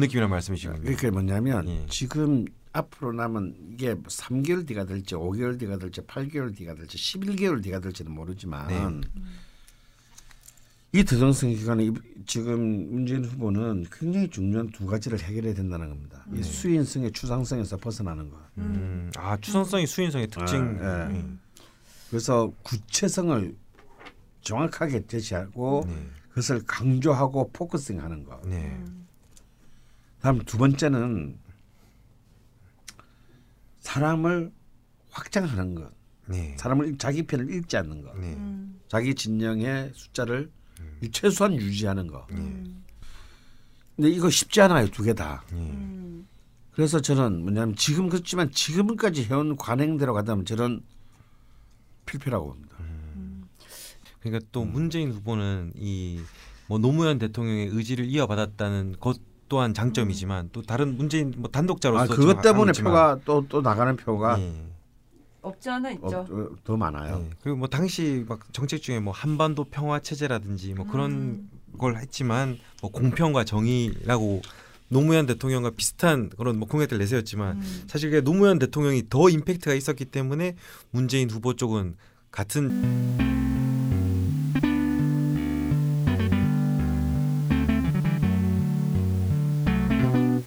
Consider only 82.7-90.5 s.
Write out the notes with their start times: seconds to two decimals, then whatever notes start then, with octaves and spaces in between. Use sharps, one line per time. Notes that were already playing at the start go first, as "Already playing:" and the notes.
Already playing: G3 B3
82.83 B2
83.19 C2 A3 C4
83.55 C3
83.91 F#2
84.27 D3
84.55 C4
84.63 D2 B3 D4
84.99 D3
85.35 D2
85.71 D3
86.07 F#2 B3
86.19 A3
86.32 G3 B3
86.42 D3
86.79 D2
87.15 D3
87.50 D2 A3 C4
87.69 A3 C4
87.84 D3 E3
87.94 F#3
88.04 E3 G3
88.22 F#2 F#3 A3
88.58 D3
88.94 F#2
89.30 D3
89.66 C2 F#3 A3
89.90 A3 C4
90.02 B2
90.14 B3 D4